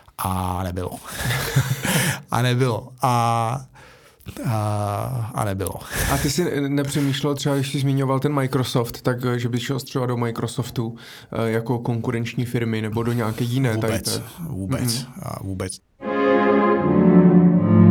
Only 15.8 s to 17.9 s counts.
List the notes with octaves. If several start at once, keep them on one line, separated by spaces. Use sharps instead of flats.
G#3 C#4 F4 G#4 C5
F2 D3 F#3 A3
G#2 F3 A3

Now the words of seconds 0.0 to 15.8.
A nebylo. a nebylo. A a, a nebylo. A ty jsi nepřemýšlel třeba, když jsi zmiňoval ten Microsoft, tak že bys šel třeba do Microsoftu eh, jako konkurenční firmy nebo do nějaké jiné? Vůbec, tady vůbec, mm-hmm. vůbec.